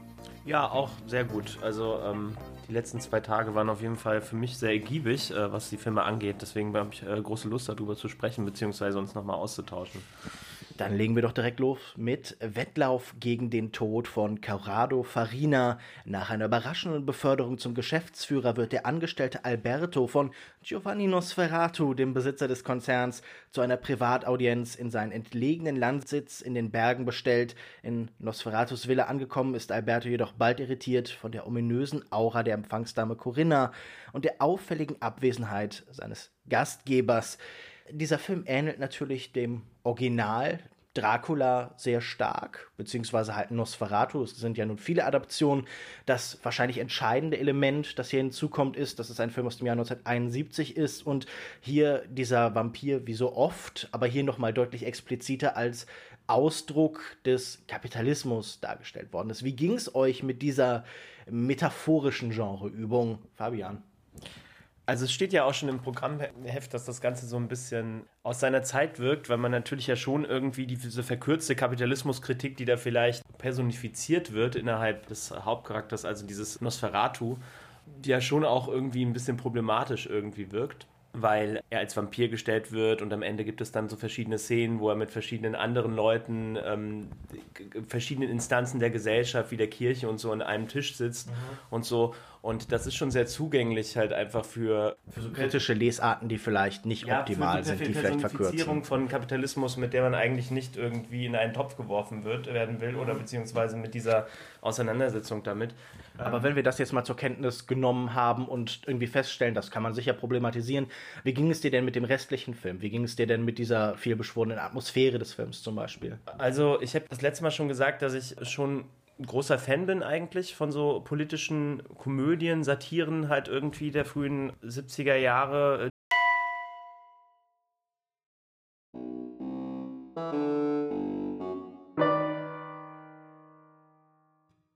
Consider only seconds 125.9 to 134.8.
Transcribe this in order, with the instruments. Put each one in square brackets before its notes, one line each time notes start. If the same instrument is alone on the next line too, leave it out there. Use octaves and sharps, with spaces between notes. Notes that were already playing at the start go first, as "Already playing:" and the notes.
[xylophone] F5 B5 B6
[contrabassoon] B1
C2
E3
D3
G1
F#2
[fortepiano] D#3 B4 D5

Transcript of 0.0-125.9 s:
Ja, auch sehr gut. Also ähm, die letzten zwei Tage waren auf jeden Fall für mich sehr ergiebig, äh, was die Filme angeht. Deswegen habe ich äh, große Lust darüber zu sprechen, beziehungsweise uns nochmal auszutauschen. Dann legen wir doch direkt los mit Wettlauf gegen den Tod von Corrado Farina. Nach einer überraschenden Beförderung zum Geschäftsführer wird der Angestellte Alberto von Giovanni Nosferatu, dem Besitzer des Konzerns, zu einer Privataudienz in seinen entlegenen Landsitz in den Bergen bestellt. In Nosferatus Villa angekommen ist Alberto jedoch bald irritiert von der ominösen Aura der Empfangsdame Corinna und der auffälligen Abwesenheit seines Gastgebers dieser Film ähnelt natürlich dem Original Dracula sehr stark, beziehungsweise halt Nosferatu. Es sind ja nun viele Adaptionen. Das wahrscheinlich entscheidende Element, das hier hinzukommt, ist, dass es ein Film aus dem Jahr 1971 ist und hier dieser Vampir wie so oft, aber hier nochmal deutlich expliziter als Ausdruck des Kapitalismus dargestellt worden ist. Wie ging es euch mit dieser metaphorischen Genreübung, Fabian? Also es steht ja auch schon im Programmheft, dass das Ganze so ein bisschen aus seiner Zeit wirkt, weil man natürlich ja schon irgendwie diese verkürzte Kapitalismuskritik, die da vielleicht personifiziert wird innerhalb des Hauptcharakters, also dieses Nosferatu, ja schon auch irgendwie ein bisschen problematisch irgendwie wirkt weil er als Vampir gestellt wird und am Ende gibt es dann so verschiedene Szenen, wo er mit verschiedenen anderen Leuten, ähm, verschiedenen Instanzen der Gesellschaft wie der Kirche und so an einem Tisch sitzt mhm. und so. Und das ist schon sehr zugänglich halt einfach für, für so kritische Lesarten, die vielleicht nicht ja, optimal sind, die vielleicht verkürzen. von Kapitalismus, mit der man eigentlich nicht irgendwie in einen Topf geworfen wird, werden will oder beziehungsweise mit dieser Auseinandersetzung damit. Aber wenn wir das jetzt mal zur Kenntnis genommen haben und irgendwie feststellen, das kann man sicher problematisieren, wie ging es dir denn mit dem restlichen Film? Wie ging es dir denn mit dieser vielbeschworenen Atmosphäre des Films zum Beispiel? Also ich habe das letzte Mal schon gesagt, dass ich schon großer Fan bin eigentlich von so politischen Komödien, Satiren halt irgendwie der frühen 70er Jahre,